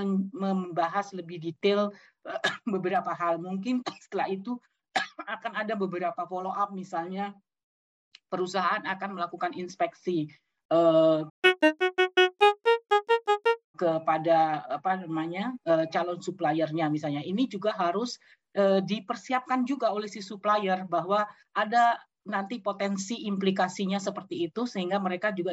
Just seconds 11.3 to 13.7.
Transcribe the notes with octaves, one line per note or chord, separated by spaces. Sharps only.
F#4
D#4
F#4
F#4
F#4
G#4
A#4
G#4
A#4
G#4
A#4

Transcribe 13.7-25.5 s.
kepada apa namanya uh, calon suppliernya misalnya. Ini juga harus uh, dipersiapkan juga oleh si supplier bahwa ada nanti potensi implikasinya seperti itu sehingga mereka juga